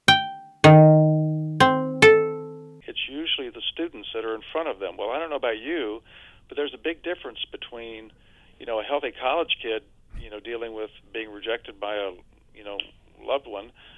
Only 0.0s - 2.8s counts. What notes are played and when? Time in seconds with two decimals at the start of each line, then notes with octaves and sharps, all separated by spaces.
0.08 G5
0.64 D#3
1.60 C4
2.02 A4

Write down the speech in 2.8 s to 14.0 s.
it's usually the students that are in front of them. Well, I don't know about you, but there's a big difference between, you know, a healthy college kid, you know, dealing with being rejected by a, you know, loved one